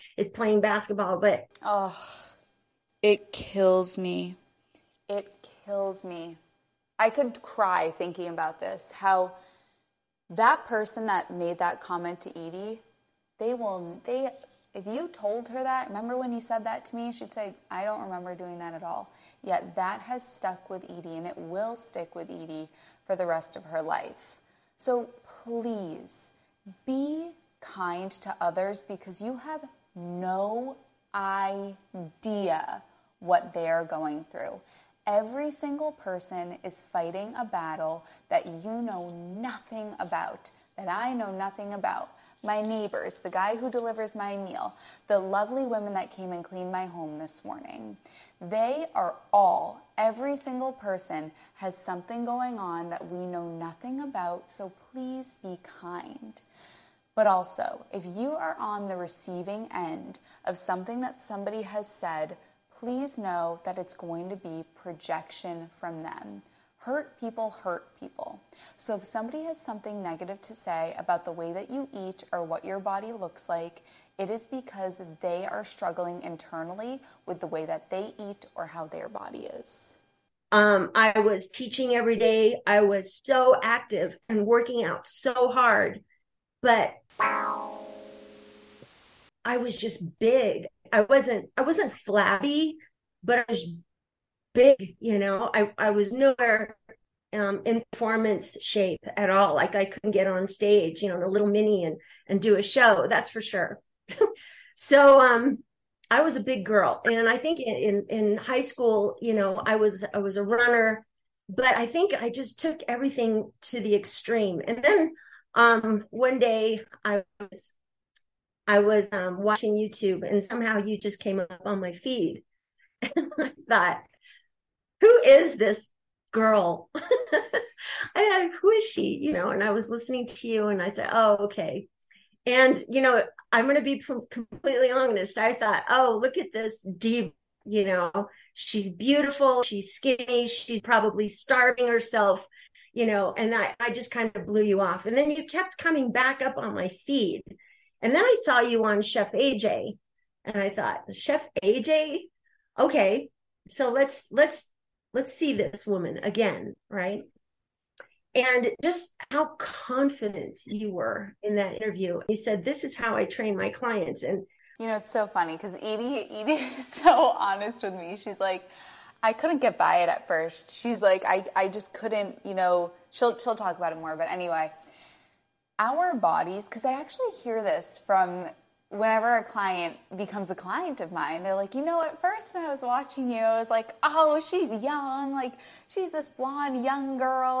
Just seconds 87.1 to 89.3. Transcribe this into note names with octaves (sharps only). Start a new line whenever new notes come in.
G#3 A3 C4 C#4 D#4 E4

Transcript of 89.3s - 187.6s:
I was just big. I wasn't, I wasn't flabby, but I was big, you know, I, I was nowhere um, in performance shape at all. Like I couldn't get on stage, you know, in a little mini and and do a show. That's for sure. so um, I was a big girl, and I think in, in high school, you know, I was I was a runner, but I think I just took everything to the extreme. And then um, one day I was I was um, watching YouTube, and somehow you just came up on my feed, and I thought, who is this girl. I who is she? You know, and I was listening to you and I said, oh, okay. And, you know, I'm going to be completely honest. I thought, oh, look at this deep, you know, she's beautiful. She's skinny. She's probably starving herself, you know, and I, I just kind of blew you off. And then you kept coming back up on my feed. And then I saw you on Chef AJ and I thought, Chef AJ? Okay. So let's, let's let's see this woman again, right? And just how confident you were in that interview. You said, This is how I train my clients. And you know, it's so funny because Edie, Edie is so honest with me. She's like, I couldn't get by it at first. She's like, I, I just couldn't, you know, she'll, she'll talk about it more. But anyway, our bodies, because I actually hear this from whenever a client becomes a client of mine, they're like, you know, at first when I was watching you, I was like, oh, she's young, like she's this blonde young girl,